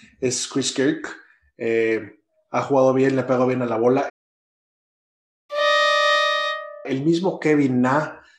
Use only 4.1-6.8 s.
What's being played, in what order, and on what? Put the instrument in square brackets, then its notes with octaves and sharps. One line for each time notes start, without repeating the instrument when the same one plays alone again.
[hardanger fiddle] D5 D#5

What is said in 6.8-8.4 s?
El mismo Kevin Na,